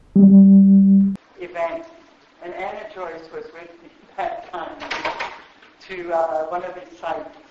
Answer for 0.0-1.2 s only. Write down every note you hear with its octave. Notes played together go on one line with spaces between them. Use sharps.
G3